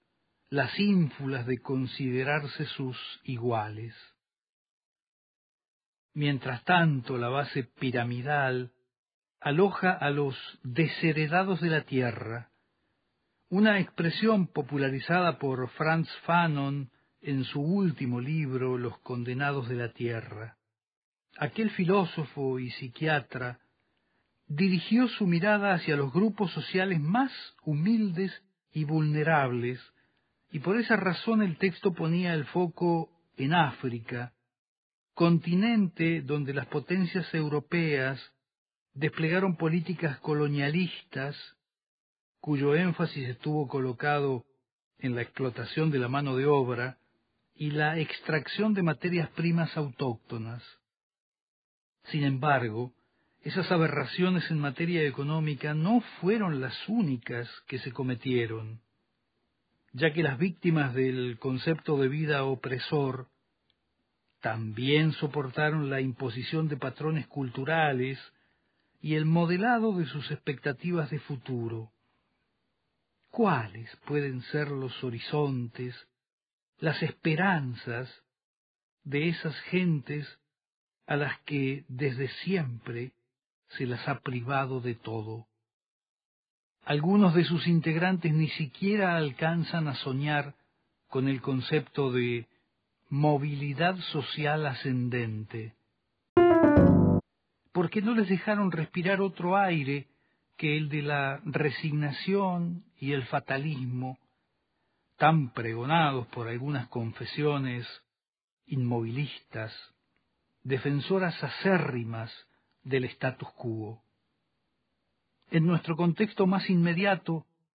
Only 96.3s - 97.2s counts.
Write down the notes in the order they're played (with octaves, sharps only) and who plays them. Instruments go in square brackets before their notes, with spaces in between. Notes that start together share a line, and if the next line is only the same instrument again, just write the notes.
[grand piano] F4
E4
D4
G1 G2 F3 C#4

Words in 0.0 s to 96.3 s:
las ínfulas de considerarse sus iguales. Mientras tanto, la base piramidal aloja a los desheredados de la tierra, una expresión popularizada por Franz Fanon en su último libro Los condenados de la tierra. Aquel filósofo y psiquiatra dirigió su mirada hacia los grupos sociales más humildes y vulnerables, y por esa razón el texto ponía el foco en África, continente donde las potencias europeas desplegaron políticas colonialistas cuyo énfasis estuvo colocado en la explotación de la mano de obra y la extracción de materias primas autóctonas. Sin embargo, esas aberraciones en materia económica no fueron las únicas que se cometieron, ya que las víctimas del concepto de vida opresor también soportaron la imposición de patrones culturales y el modelado de sus expectativas de futuro. ¿Cuáles pueden ser los horizontes, las esperanzas de esas gentes a las que desde siempre se las ha privado de todo? Algunos de sus integrantes ni siquiera alcanzan a soñar con el concepto de movilidad social ascendente,